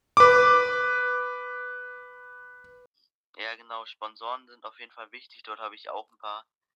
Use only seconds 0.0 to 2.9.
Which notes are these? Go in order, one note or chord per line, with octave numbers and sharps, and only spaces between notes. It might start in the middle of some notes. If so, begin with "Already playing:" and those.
B4 D6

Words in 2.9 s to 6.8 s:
Ja, genau. Sponsoren sind auf jeden Fall wichtig. Dort habe ich auch ein paar.